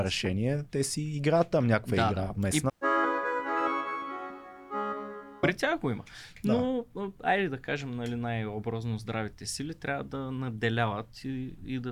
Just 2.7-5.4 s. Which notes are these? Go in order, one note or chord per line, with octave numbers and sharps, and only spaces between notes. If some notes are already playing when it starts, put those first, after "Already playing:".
C#4 E4 G#4 C#5
B4
B4
C#4 E4 G#4 C#5
E6
C#6
C#6
C#4 F#4
G#3 C#4 G#4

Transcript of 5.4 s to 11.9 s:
при тях го има. Да. Но, а, айде да кажем, нали, най-образно здравите сили трябва да наделяват и, и да